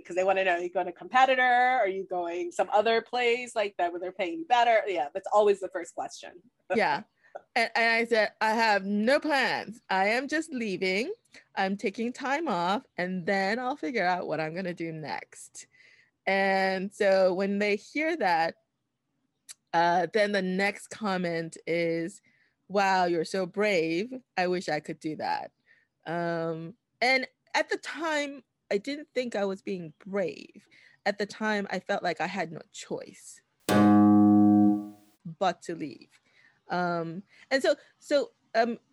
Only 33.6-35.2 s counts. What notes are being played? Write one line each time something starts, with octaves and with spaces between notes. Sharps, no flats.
G#2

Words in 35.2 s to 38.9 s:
but to leave. Um, and so, so, um,